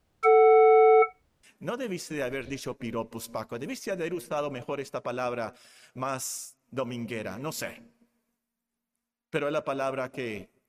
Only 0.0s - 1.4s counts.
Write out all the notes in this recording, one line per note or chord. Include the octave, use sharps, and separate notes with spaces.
A4 F#5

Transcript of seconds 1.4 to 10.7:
no debiste de haber dicho piropos, Paco, debiste de haber usado mejor esta palabra más dominguera, no sé. Pero es la palabra que,